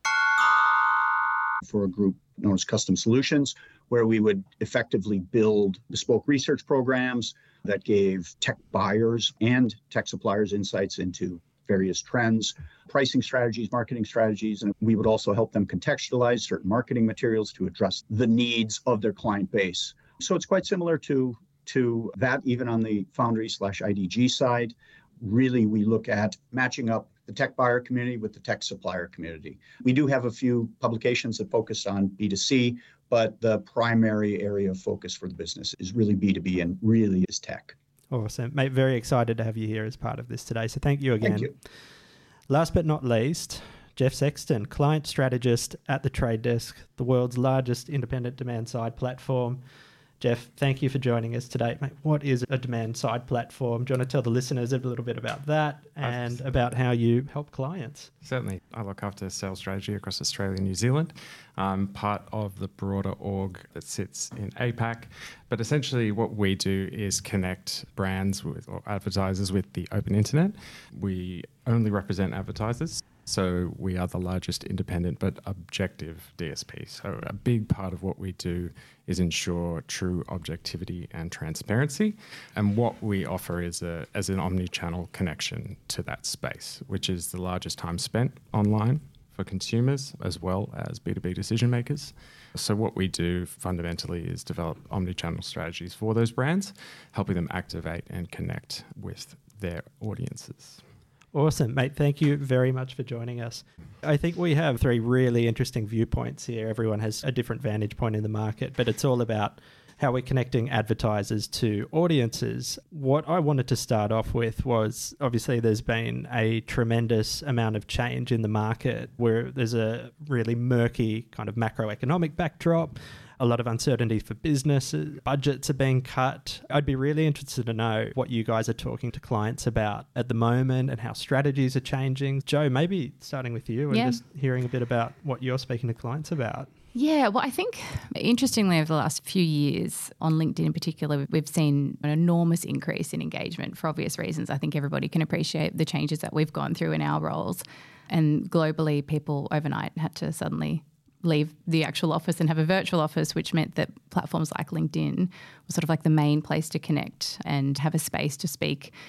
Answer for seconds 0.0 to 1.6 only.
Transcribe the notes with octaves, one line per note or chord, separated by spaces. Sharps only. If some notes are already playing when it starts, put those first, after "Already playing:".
A5 C#6 F6 F#6 C7 C#7
A#5 C6 D6 D#6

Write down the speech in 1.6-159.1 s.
for a group known as Custom Solutions, where we would effectively build bespoke research programs that gave tech buyers and tech suppliers insights into various trends, pricing strategies, marketing strategies, and we would also help them contextualize certain marketing materials to address the needs of their client base. So it's quite similar to to that, even on the Foundry slash IDG side. Really, we look at matching up the tech buyer community with the tech supplier community. We do have a few publications that focus on B2C, but the primary area of focus for the business is really B2B and really is tech. Awesome. Mate, very excited to have you here as part of this today. So thank you again. Thank you. Last but not least, Jeff Sexton, client strategist at the Trade Desk, the world's largest independent demand side platform. Jeff, thank you for joining us today. Mate, what is a demand side platform? Do you want to tell the listeners a little bit about that and about how you help clients? Certainly. I look after sales strategy across Australia and New Zealand. I'm part of the broader org that sits in APAC. But essentially, what we do is connect brands with, or advertisers with the open internet. We only represent advertisers. So we are the largest independent but objective DSP. So a big part of what we do is ensure true objectivity and transparency. And what we offer is a as an omni-channel connection to that space, which is the largest time spent online for consumers as well as B2B decision makers. So, what we do fundamentally is develop omni channel strategies for those brands, helping them activate and connect with their audiences. Awesome, mate. Thank you very much for joining us. I think we have three really interesting viewpoints here. Everyone has a different vantage point in the market, but it's all about how we're connecting advertisers to audiences. What I wanted to start off with was obviously there's been a tremendous amount of change in the market where there's a really murky kind of macroeconomic backdrop a lot of uncertainty for businesses, budgets are being cut. I'd be really interested to know what you guys are talking to clients about at the moment and how strategies are changing. Joe, maybe starting with you and yeah. just hearing a bit about what you're speaking to clients about. Yeah, well, I think interestingly, over the last few years on LinkedIn in particular, we've seen an enormous increase in engagement for obvious reasons. I think everybody can appreciate the changes that we've gone through in our roles. And globally, people overnight had to suddenly leave the actual office and have a virtual office, which meant that platforms like LinkedIn were sort of like the main place to connect and have a space to speak